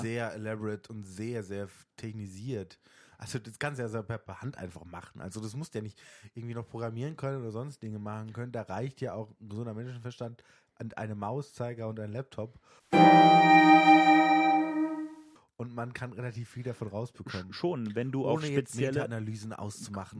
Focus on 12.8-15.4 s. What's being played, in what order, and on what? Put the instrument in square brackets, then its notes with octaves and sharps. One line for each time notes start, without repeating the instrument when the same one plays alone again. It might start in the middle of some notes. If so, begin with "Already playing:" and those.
[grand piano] E3 F3 G3 [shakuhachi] D#4 [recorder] G5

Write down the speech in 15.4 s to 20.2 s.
und man kann relativ viel davon rausbekommen. Schon, wenn du ohne auf spezielle Meta-Analysen auszumachen.